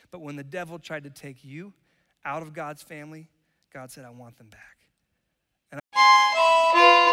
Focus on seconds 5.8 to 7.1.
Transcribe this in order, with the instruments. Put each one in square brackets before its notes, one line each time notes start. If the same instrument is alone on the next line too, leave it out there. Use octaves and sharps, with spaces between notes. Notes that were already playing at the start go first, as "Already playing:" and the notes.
[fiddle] G#5 C6
E5 B5
F4 B4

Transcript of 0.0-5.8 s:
But when the devil tried to take you out of God's family, God said, I want them back. And